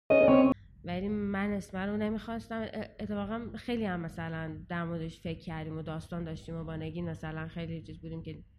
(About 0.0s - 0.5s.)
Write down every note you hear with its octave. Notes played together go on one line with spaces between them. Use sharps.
C#4 D#5
C#4
C4 C#5